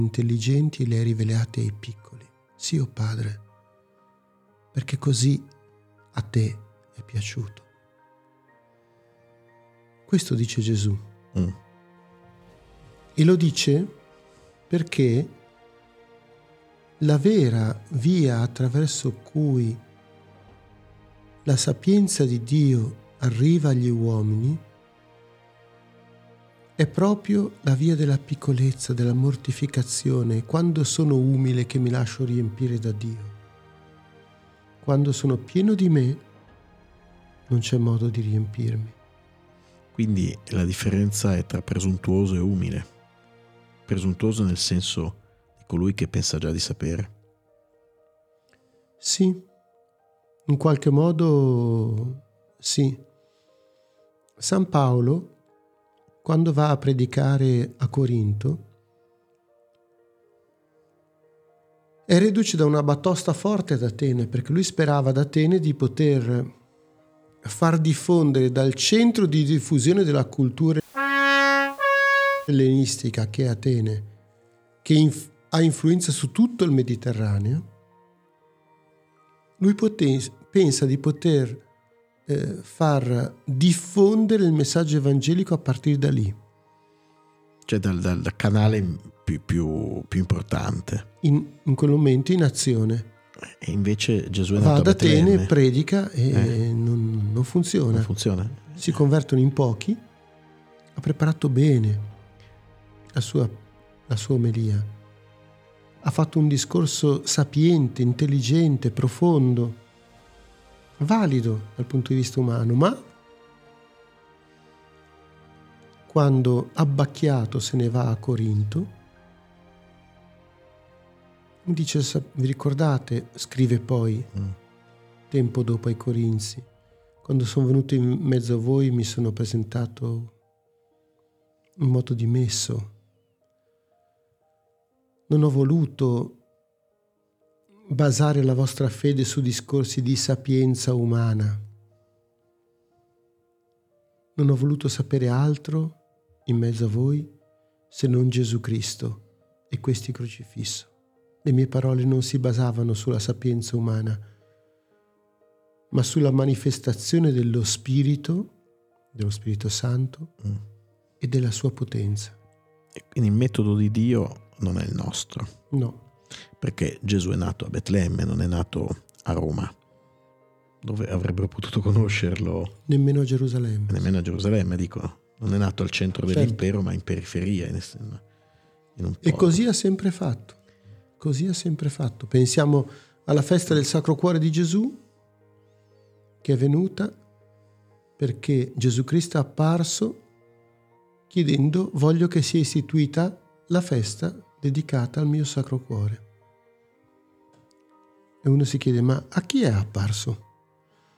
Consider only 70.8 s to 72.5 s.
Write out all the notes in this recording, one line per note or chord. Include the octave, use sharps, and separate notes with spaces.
C#4
C#5